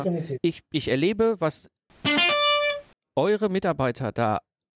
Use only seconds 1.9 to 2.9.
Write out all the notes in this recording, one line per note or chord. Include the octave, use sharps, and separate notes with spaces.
D4
F4
D5